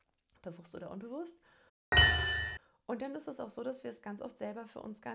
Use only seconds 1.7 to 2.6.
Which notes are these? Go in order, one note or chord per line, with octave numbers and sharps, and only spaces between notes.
A6 A#6 F#7